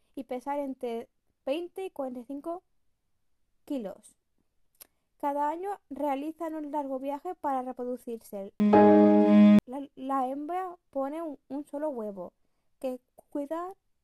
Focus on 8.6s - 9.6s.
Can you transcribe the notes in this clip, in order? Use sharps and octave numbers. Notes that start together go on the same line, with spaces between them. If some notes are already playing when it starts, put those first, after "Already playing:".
Already playing: G#3
D#4 G#4
G#3